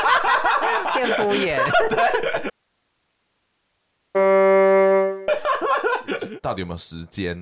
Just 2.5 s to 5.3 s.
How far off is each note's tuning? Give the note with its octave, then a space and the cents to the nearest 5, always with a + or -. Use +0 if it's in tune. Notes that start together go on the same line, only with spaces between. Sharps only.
G3 -25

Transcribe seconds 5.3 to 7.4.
对。到底有没有时间？